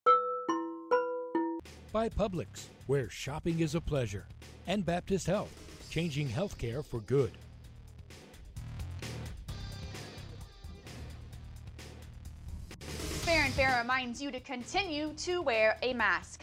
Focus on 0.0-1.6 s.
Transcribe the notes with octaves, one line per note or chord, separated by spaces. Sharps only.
B4 E6
E4 C6
B4 B5
E4